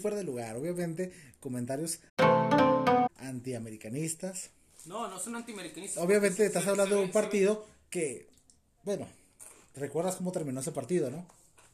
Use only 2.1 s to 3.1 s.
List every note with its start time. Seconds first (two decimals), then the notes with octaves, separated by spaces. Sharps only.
2.19 C3 E3 A3 C4
2.51 D4
2.58 C4
2.87 B3